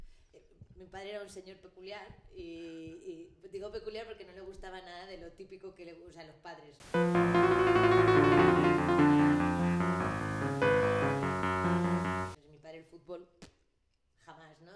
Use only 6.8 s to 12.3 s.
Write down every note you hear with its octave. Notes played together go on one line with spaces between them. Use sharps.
F3 B4
A1 F4
A1 F4
F#4
F4
A1 F#4
F4
A2 F#4
F4
F#4
A1 F4
F#4
D3 F4
F#4
F4
F2 F#4
F4
D3 F#4
F4
F2
F4
D3 D4
F2
F2
F3
F#2
G#1
G#1
C#3
G#1 B4
G#1
C#3
F#2
F#2
F3
F#2
F#2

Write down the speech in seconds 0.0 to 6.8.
Eh, Mi padre era un señor peculiar y, y digo peculiar porque no le gustaba nada de lo típico que le gustan los padres.